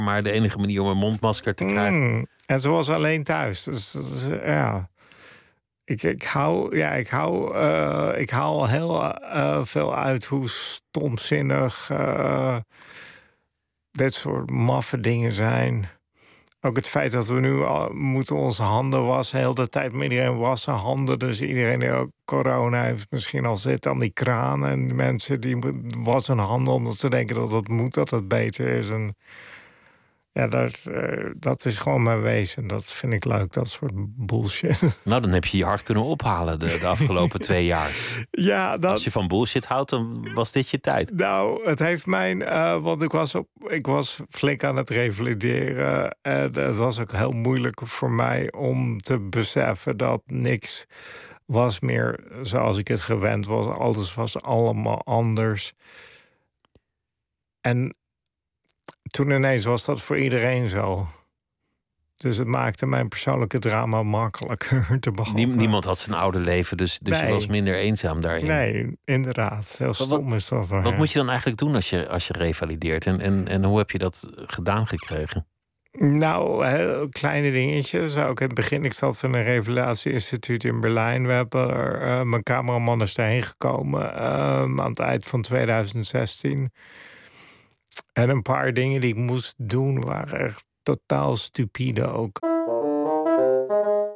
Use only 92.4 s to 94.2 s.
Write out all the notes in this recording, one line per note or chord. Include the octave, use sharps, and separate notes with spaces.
E4
A#2
D3
D#3
E4
C3
G#3
G#3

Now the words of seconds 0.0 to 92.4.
Maar de enige manier om een mondmasker te krijgen. Mm, en ze was alleen thuis. Dus, ja. Ik, ik hou, ja, ik hou, uh, ik haal heel uh, veel uit hoe stomzinnig uh, dit soort maffe dingen zijn ook het feit dat we nu al moeten onze handen wassen, heel de tijd met iedereen wassen handen. Dus iedereen die ook corona heeft misschien al zit aan die kraan. En mensen die wassen handen omdat ze denken dat het moet, dat het beter is. En ja, dat, eh, dat is gewoon mijn wezen. Dat vind ik leuk, dat soort bullshit. Nou, dan heb je je hard kunnen ophalen de, de afgelopen twee jaar. Ja, dat... Als je van bullshit houdt, dan was dit je tijd. Nou, het heeft mijn... Uh, want ik was, op, ik was flink aan het revalideren. En het was ook heel moeilijk voor mij om te beseffen dat niks was meer zoals ik het gewend was. Alles was allemaal anders. En toen ineens was dat voor iedereen zo. Dus het maakte mijn persoonlijke drama makkelijker te behandelen. Niemand had zijn oude leven, dus, dus je was minder eenzaam daarin. Nee, inderdaad. Heel stom wat, is dat. Wat moet je dan eigenlijk doen als je, als je revalideert? En, en, en hoe heb je dat gedaan gekregen? Nou, heel kleine dingetjes. Ook in het begin, ik zat in een revalidatieinstituut in Berlijn. We hebben er, uh, mijn cameraman is daarheen gekomen uh, aan het eind van 2016. En een paar dingen die ik moest doen waren echt totaal stupide ook.